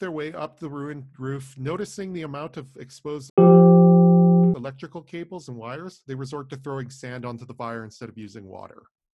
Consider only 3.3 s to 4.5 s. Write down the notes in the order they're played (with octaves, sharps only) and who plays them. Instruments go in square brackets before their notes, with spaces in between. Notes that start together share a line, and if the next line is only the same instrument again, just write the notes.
[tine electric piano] F3 G4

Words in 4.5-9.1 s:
electrical cables and wires, they resort to throwing sand onto the fire instead of using water.